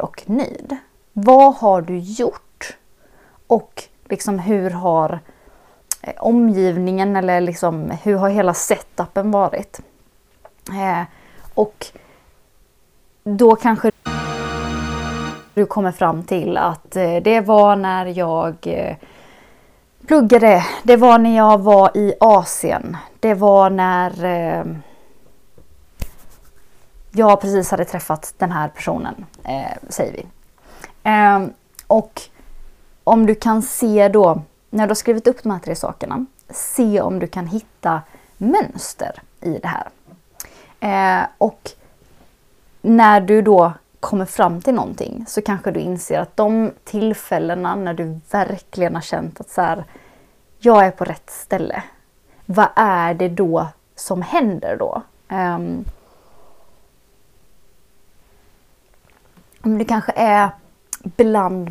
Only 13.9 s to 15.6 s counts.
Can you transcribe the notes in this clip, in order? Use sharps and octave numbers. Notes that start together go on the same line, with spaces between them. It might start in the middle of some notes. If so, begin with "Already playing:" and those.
D2 D#3 A#3 D#6 F#6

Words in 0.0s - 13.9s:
och nöjd. Vad har du gjort? Och liksom hur har eh, omgivningen eller liksom hur har hela setupen varit? Eh, och då kanske